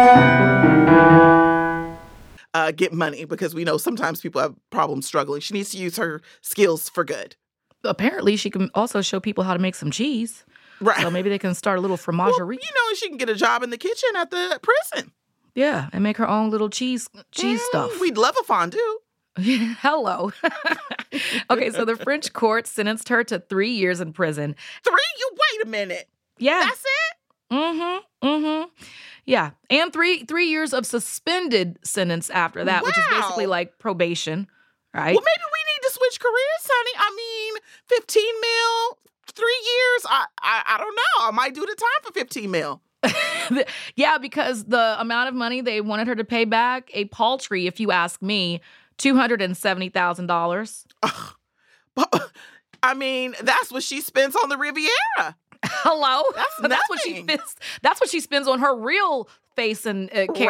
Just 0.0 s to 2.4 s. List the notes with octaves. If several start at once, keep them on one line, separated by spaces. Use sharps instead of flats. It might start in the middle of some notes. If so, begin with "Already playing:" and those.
Already playing: B3 F#5
C3
G3
D#3
E3
E3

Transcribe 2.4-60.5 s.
uh, get money because we know sometimes people have problems struggling. She needs to use her skills for good. Apparently, she can also show people how to make some cheese. Right. So maybe they can start a little Well, fromagerie. you know, she can get a job in the kitchen at the prison. yeah, and make her own little cheese cheese Mm, stuff. We'd love a fondue. Hello. okay, so the French court sentenced her to three years in prison. Three? You wait a minute. Yeah. That's it? Mm-hmm. Mm-hmm. Yeah. And three three years of suspended sentence after that, which is basically like probation. Right? Well, maybe we need to switch careers, honey. I mean, 15 mil, three years. I, I I don't know. I might do the time for 15 mil. yeah, because the amount of money they wanted her to pay back, a paltry, if you ask me, two hundred and seventy thousand dollars. I mean, that's what she spends on the Riviera. Hello, That's what she spends. That's what she spends on her real face and uh, care.